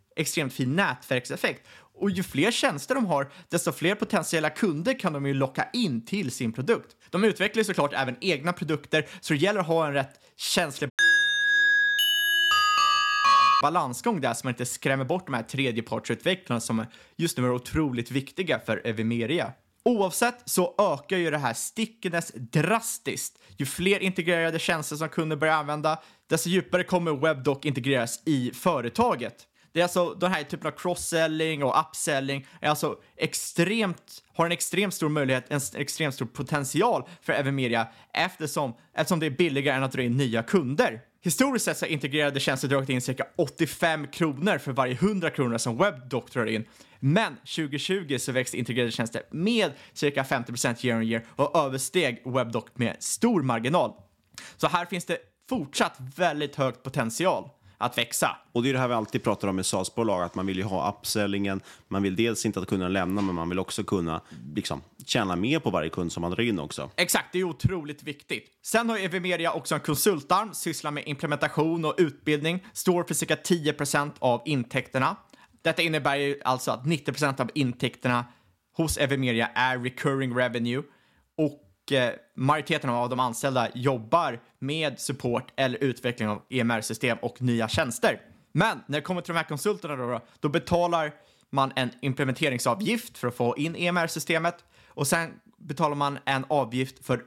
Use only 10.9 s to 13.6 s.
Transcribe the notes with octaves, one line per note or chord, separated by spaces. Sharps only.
G#6
F#7
D#6
D6
C#6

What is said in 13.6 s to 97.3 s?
balansgång där så man inte skrämmer bort de här tredjepartsutvecklarna som just nu är otroligt viktiga för Evimeria. Oavsett så ökar ju det här stickiness drastiskt. Ju fler integrerade tjänster som kunder börjar använda, desto djupare kommer WebDoc integreras i företaget. Det är alltså den här typen av cross-selling och upselling är alltså extremt, har en extremt stor möjlighet, en extremt stor potential för Evimeria eftersom, eftersom det är billigare än att dra in nya kunder. Historiskt sett så har integrerade tjänster dragit in cirka 85 kronor för varje 100 kronor som WebDoc drar in. Men 2020 så växte integrerade tjänster med cirka 50% year on year och översteg WebDoc med stor marginal. Så här finns det fortsatt väldigt hög potential att växa. Och det är det här vi alltid pratar om med SaaS-bolag, att man vill ju ha upsellingen. Man vill dels inte att kunna lämna, men man vill också kunna liksom, tjäna mer på varje kund som man drar in också. Exakt, det är otroligt viktigt. Sen har Evimeria också en konsultarm, sysslar med implementation och utbildning, står för cirka 10% av intäkterna. Detta innebär ju alltså att 90% av intäkterna hos Evimeria är recurring revenue och Eh, majoriteten av de anställda jobbar med support eller utveckling av EMR-system och nya tjänster. Men när det kommer till de här konsulterna då, då betalar man en implementeringsavgift för att få in EMR-systemet och sen betalar man en avgift för